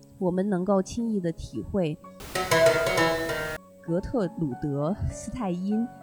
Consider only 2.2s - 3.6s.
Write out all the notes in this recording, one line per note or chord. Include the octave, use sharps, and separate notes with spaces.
F#3
E3
D#3
F#3
E3
D#3